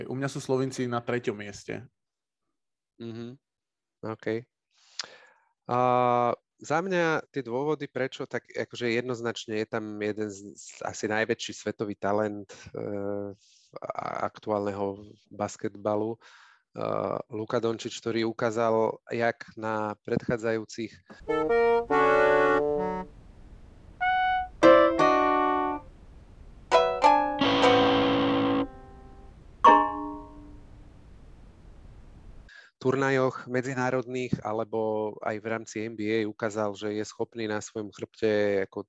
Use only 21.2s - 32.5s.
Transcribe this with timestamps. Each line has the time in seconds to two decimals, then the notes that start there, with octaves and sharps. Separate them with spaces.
21.29 D#3 A4
21.49 A#3 A#4
21.90 D3 C#4 D4 F#4
22.77 F#3
24.02 F#5
24.63 E4 C5 D5
24.99 D4 F#4 D#5
26.72 F#3 B4 E5
27.02 C4 D4 G#5
27.41 C#4 E4 B4
27.62 C3 B3 C4
29.64 D4 G#4 D#5 A#5 C6 C#6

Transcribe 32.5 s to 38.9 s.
turnajoch medzinárodných alebo aj v rámci NBA ukázal, že je schopný na svojom chrbte ako